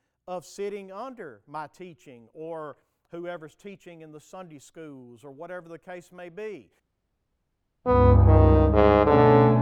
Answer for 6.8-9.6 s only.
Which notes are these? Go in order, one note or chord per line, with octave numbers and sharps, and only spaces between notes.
C#2 G2 B3
D#3
G#2
B2 D3 A3 C#4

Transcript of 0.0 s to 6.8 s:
of sitting under my teaching or whoever's teaching in the Sunday schools or whatever the case may be.